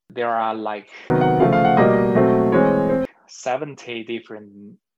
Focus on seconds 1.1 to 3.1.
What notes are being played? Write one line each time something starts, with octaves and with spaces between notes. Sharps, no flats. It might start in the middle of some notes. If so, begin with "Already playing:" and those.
Already playing: C3 D#3 F#3 B3
F#5
C#3 F3 A3 F5
F5
F#5
B2 G3 A#3 D#5
B2 F#3 A3 C4
E3 G#3 C4 C#5
C4